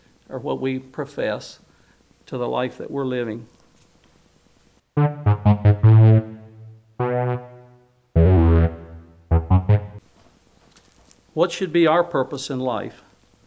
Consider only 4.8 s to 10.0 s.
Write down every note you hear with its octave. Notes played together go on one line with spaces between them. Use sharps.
D3
G#2
G#2
G#2
A2
B2
E2
F#2
E2
E2
F#2
G#2